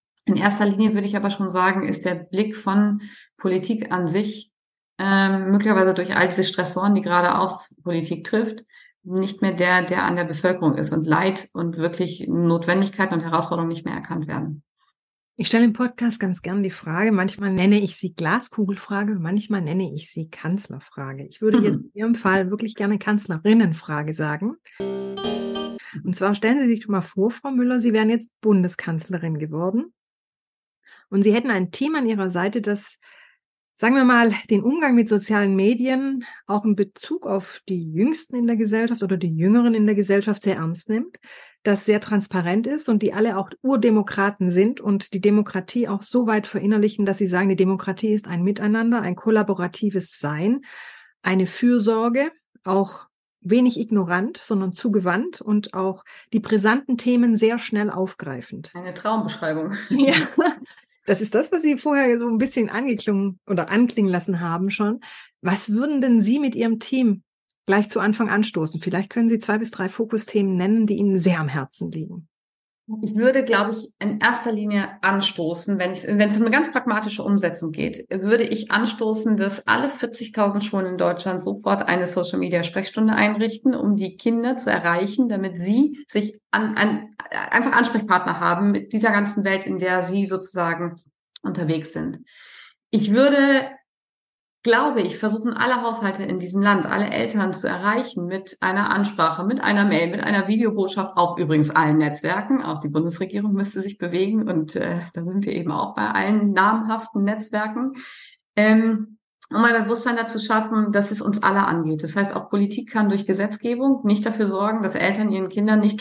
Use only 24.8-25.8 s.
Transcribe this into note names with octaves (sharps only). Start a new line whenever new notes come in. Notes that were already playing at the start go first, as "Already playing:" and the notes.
Already playing: C2 C3 G3
G4
D#2 D#3 G3 F4 G#4
D#4 G4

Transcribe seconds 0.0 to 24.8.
In erster Linie würde ich aber schon sagen, ist der Blick von Politik an sich ähm, möglicherweise durch all diese Stressoren, die gerade auf Politik trifft, nicht mehr der, der an der Bevölkerung ist und Leid und wirklich Notwendigkeiten und Herausforderungen nicht mehr erkannt werden. Ich stelle im Podcast ganz gern die Frage, manchmal nenne ich sie Glaskugelfrage, manchmal nenne ich sie Kanzlerfrage. Ich würde jetzt in Ihrem Fall wirklich gerne Kanzlerinnenfrage sagen.